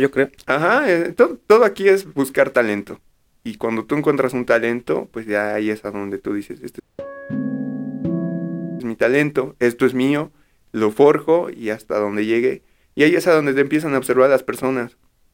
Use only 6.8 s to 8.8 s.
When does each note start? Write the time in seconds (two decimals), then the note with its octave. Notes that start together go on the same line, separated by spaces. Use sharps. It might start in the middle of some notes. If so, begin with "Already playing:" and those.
6.99 C#5
7.29 D3 G#3 A3 B3 C4 D#4
8.05 E3 F3 G#3 E4 C#5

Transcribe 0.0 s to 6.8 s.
Yo creo. Ajá, eh, to- todo aquí es buscar talento. Y cuando tú encuentras un talento, pues ya ahí es a donde tú dices, este